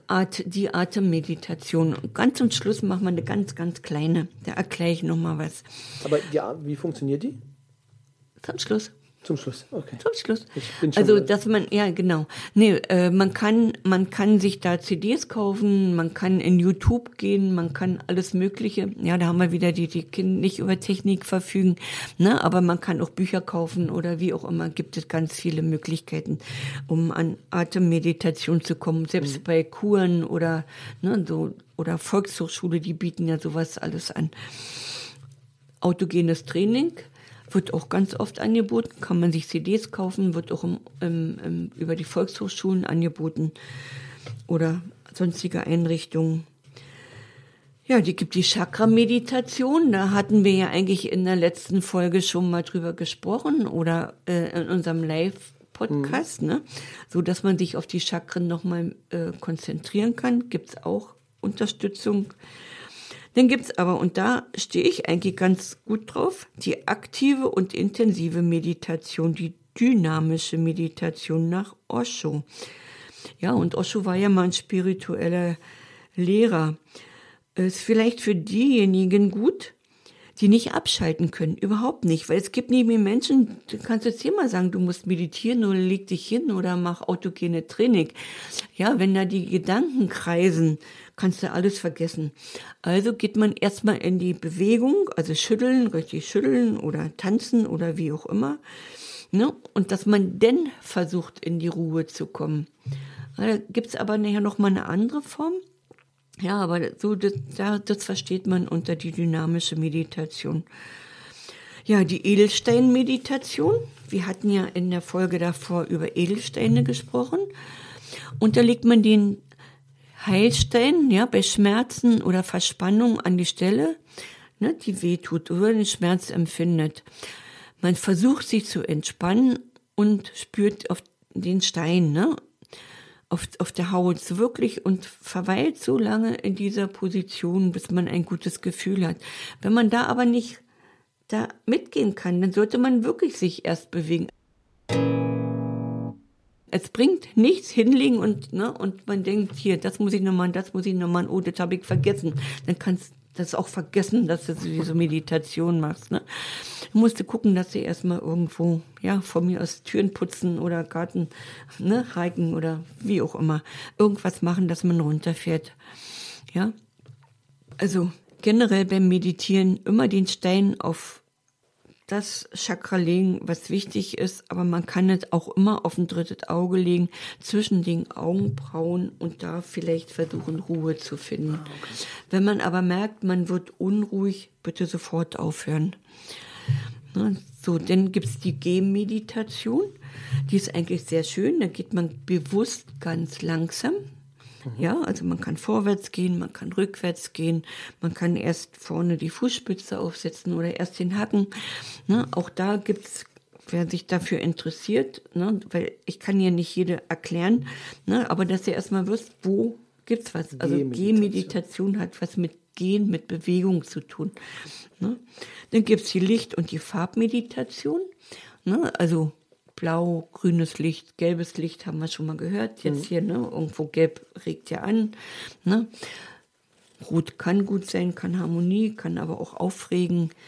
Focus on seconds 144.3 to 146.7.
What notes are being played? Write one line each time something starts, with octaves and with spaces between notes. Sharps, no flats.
A#2 C#3 E3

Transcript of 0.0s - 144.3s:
Der At die Atemmeditation. Und ganz zum Schluss machen wir eine ganz, ganz kleine. Da erkläre ich noch mal was. Aber ja, wie funktioniert die? Zum Schluss. Zum Schluss, okay. Zum Schluss. Also, dass man, ja, genau. Nee, äh, man kann, man kann sich da CDs kaufen, man kann in YouTube gehen, man kann alles Mögliche. Ja, da haben wir wieder die, die Kinder nicht über Technik verfügen, ne, aber man kann auch Bücher kaufen oder wie auch immer, gibt es ganz viele Möglichkeiten, um an Atemmeditation zu kommen, selbst Mhm. bei Kuren oder, ne, so, oder Volkshochschule, die bieten ja sowas alles an autogenes Training wird auch ganz oft angeboten, kann man sich CDs kaufen, wird auch im, im, im, über die Volkshochschulen angeboten oder sonstige Einrichtungen. Ja, die gibt die Chakra-Meditation. Da hatten wir ja eigentlich in der letzten Folge schon mal drüber gesprochen oder äh, in unserem Live-Podcast, ne? so dass man sich auf die Chakren nochmal äh, konzentrieren kann. Gibt's auch Unterstützung. Dann gibt's aber, und da stehe ich eigentlich ganz gut drauf, die aktive und intensive Meditation, die dynamische Meditation nach Osho. Ja, und Osho war ja mal ein spiritueller Lehrer. Ist vielleicht für diejenigen gut, die nicht abschalten können, überhaupt nicht, weil es gibt mehr Menschen, du kannst jetzt mal sagen, du musst meditieren oder leg dich hin oder mach autogene Training. Ja, wenn da die Gedanken kreisen, kannst du alles vergessen. Also geht man erstmal in die Bewegung, also schütteln, richtig schütteln oder tanzen oder wie auch immer. Ne? Und dass man denn versucht, in die Ruhe zu kommen. Da gibt's aber nachher noch mal eine andere Form. Ja, aber so, das, da- das versteht man unter die dynamische Meditation. Ja, die Edelsteinmeditation. Wir hatten ja in der Folge davor über Edelsteine gesprochen. Und da legt man den Heilstein, ja, bei Schmerzen oder Verspannung an die Stelle, ne, die wehtut oder den Schmerz empfindet. Man versucht sich zu entspannen und spürt auf den Stein, ne, auf, auf der Haut wirklich und verweilt so lange in dieser Position, bis man ein gutes Gefühl hat. Wenn man da aber nicht da mitgehen kann, dann sollte man wirklich sich erst bewegen.